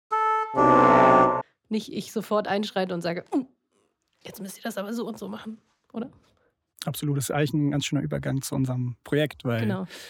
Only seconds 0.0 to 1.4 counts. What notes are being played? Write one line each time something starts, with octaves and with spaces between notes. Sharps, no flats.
A4
B1 C3 D4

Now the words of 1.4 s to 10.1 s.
nicht ich sofort einschreite und sage, hm, jetzt müsst ihr das aber so und so machen, oder? Absolut, das ist eigentlich ein ganz schöner Übergang zu unserem Projekt, weil genau.